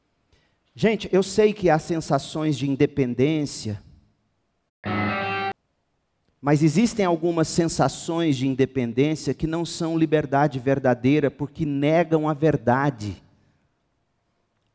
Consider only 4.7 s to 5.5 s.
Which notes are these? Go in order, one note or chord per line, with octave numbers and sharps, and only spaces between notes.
G#2 F#3
G3
G4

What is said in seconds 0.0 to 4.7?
Gente, eu sei que há sensações de independência,